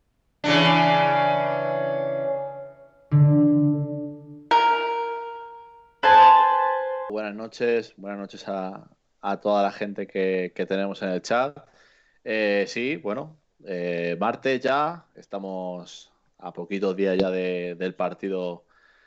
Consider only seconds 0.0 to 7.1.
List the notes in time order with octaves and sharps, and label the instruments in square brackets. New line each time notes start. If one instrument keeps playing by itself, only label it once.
[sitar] C#3 E3 D4
[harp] D3
[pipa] A#4
[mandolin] B4 C5 G#5 A5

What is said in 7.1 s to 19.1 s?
Buenas noches. Buenas noches a, toda la gente que, que, tenemos en el chat. Eh, sí, bueno, eh, martes ya, estamos a poquitos días ya de, del partido